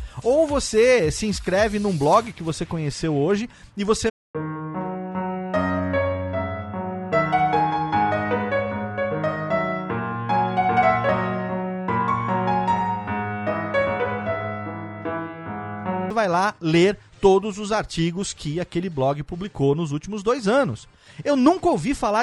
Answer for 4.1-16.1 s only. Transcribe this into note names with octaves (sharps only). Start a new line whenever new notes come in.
D#3
F#3
F#3
F#2 D#5
F#2 C#5
G#2 E5
F#3
D#3 E5
F#5
D#3 G#5
G#5
G#2 G#5
D#5
G#2 B4
C#5
G#2
C#5
D#3
D#5
F#3 E5
A#2
F#3 G#5
F#5
A#2
F#5
E5
C#5
F#3 D#5
F#3
A#2 B5
C#6
F#3 A#5
G#5
G#2 A#5
G#2
E3 D#5
C#5
G#2
B4
G#2 E5
E3
E3
G#2
F#3